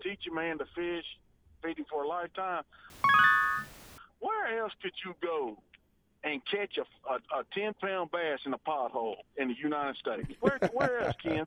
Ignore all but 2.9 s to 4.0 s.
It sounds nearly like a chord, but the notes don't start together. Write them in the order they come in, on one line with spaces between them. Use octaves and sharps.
C#6 G#6 D#6 F#6 A6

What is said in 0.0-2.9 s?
Teach a man to fish, feed him for a lifetime.